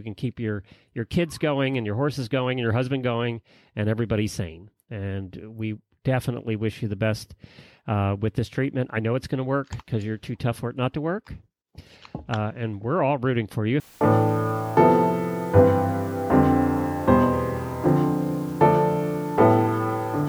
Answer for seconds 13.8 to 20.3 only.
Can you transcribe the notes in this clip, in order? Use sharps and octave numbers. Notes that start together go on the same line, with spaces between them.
A2 E3 A3 D4 A4
C3 F3 B3 E4 A4
G2 E3 G3 C4 E4 B4
F2 D3 G3 C4
E2 B2 G3 C5
D3 F3 C4
D3 F3 A3 D4 A4
A2 G3 B3 E4 A4
D3